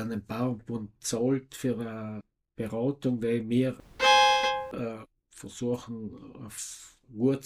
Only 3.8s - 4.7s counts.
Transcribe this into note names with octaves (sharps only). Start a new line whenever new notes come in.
C5 G#5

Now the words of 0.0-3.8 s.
an den Bauernbund zahlt für eine Beratung, die wir